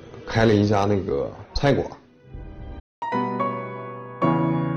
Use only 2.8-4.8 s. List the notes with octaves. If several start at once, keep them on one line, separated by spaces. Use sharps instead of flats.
A#5
B2 G3 B3 B4 B5
C#5 C#6
E2 C#3 E3 B3 C#5 C#6